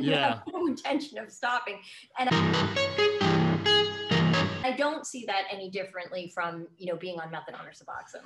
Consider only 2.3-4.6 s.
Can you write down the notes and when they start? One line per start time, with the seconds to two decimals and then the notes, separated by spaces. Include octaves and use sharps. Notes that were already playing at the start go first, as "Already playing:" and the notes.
2.31 E3 A#4
2.35 G2
2.53 B4
2.76 C#5
2.98 G#4
3.21 G2 E3 G4
3.66 G#4
4.11 G2 E3 A#4
4.33 C#5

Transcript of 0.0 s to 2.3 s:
Yeah. have no intention of stopping. And